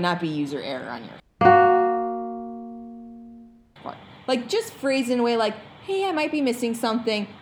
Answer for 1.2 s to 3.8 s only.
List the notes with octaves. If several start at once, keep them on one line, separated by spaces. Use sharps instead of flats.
A#3 F#4